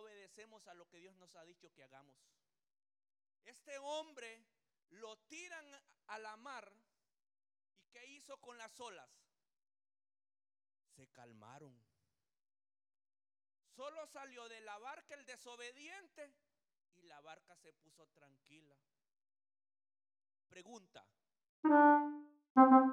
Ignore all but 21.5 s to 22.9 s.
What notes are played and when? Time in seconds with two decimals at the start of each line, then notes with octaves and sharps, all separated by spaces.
21.65 D#4
21.68 D4
22.57 C4
22.71 C4